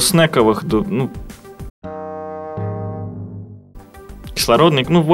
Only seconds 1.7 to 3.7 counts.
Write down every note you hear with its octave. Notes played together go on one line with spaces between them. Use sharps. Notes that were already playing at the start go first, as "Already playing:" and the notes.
F#2 D#3
G1 G#2 F3